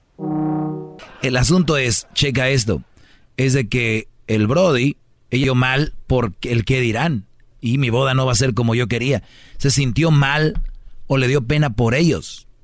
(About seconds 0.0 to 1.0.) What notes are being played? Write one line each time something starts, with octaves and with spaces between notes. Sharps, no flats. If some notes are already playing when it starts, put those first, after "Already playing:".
D#3 F#3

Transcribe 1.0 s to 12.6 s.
El asunto es, checa esto. es de que el Brody, ello mal por el que dirán. Y mi boda no va a ser como yo quería. Se sintió mal o le dio pena por ellos,